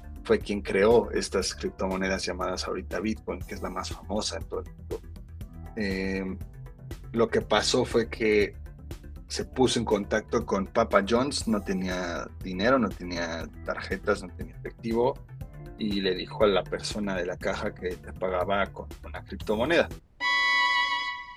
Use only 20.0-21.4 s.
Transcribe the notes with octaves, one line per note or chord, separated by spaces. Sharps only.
B5 C#6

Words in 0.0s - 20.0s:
fue quien creó estas criptomonedas llamadas ahorita Bitcoin, que es la más famosa en todo el mundo. Eh, lo que pasó fue que se puso en contacto con Papa John's, no tenía dinero, no tenía tarjetas, no tenía efectivo, y le dijo a la persona de la caja que te pagaba con una criptomoneda.